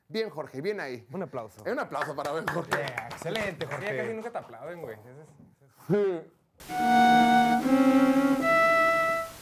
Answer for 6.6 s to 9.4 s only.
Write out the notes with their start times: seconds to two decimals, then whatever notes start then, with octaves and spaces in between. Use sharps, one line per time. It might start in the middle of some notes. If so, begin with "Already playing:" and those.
6.74 A#3 F#5
7.62 C4 C#4
8.44 E5